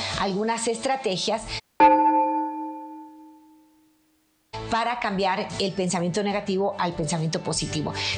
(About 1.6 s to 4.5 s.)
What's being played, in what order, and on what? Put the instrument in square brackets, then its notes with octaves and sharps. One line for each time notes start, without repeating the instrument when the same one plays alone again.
[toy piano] D#4 C5 A5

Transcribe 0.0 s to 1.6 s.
algunas estrategias